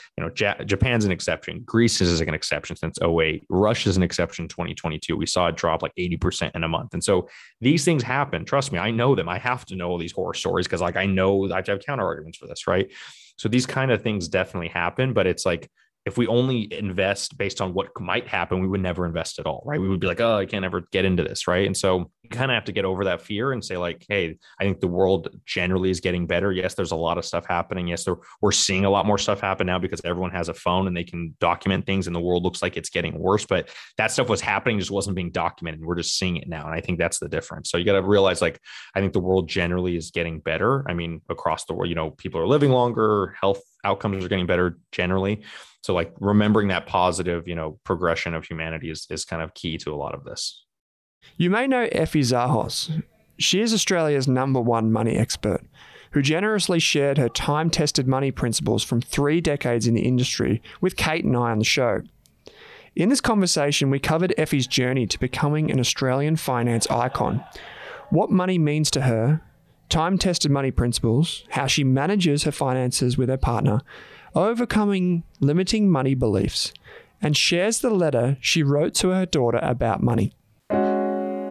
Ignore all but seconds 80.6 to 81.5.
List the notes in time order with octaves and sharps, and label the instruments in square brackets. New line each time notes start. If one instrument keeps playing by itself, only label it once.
[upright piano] G#3 C#4 F#4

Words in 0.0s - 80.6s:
you know, ja- Japan's an exception. Greece is an exception since 08. Russia's an exception 2022. We saw it drop like 80% in a month. And so these things happen. Trust me, I know them. I have to know all these horror stories because like I know I have counter arguments for this, right? So these kind of things definitely happen, but it's like if we only invest based on what might happen, we would never invest at all, right? We would be like, oh, I can't ever get into this, right? And so you kind of have to get over that fear and say, like, hey, I think the world generally is getting better. Yes, there's a lot of stuff happening. Yes, we're seeing a lot more stuff happen now because everyone has a phone and they can document things, and the world looks like it's getting worse. But that stuff was happening, just wasn't being documented. We're just seeing it now, and I think that's the difference. So you got to realize, like, I think the world generally is getting better. I mean, across the world, you know, people are living longer, health outcomes are getting better generally. So like remembering that positive, you know, progression of humanity is, is kind of key to a lot of this. You may know Effie Zahos. She is Australia's number one money expert who generously shared her time tested money principles from three decades in the industry with Kate and I on the show. In this conversation, we covered Effie's journey to becoming an Australian finance icon, what money means to her, time tested money principles, how she manages her finances with her partner, overcoming limiting money beliefs, and shares the letter she wrote to her daughter about money.